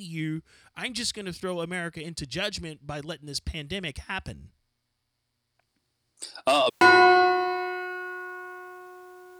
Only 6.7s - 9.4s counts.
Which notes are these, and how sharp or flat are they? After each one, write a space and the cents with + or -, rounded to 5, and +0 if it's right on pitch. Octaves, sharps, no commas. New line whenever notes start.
F#4 -30 B5 +25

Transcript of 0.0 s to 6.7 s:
you, I'm just going to throw America into judgment by letting this pandemic happen? Uh,